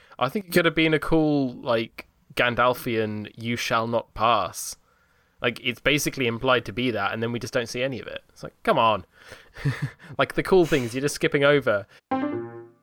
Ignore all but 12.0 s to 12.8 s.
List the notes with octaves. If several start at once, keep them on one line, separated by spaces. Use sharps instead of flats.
C4
D4
A#2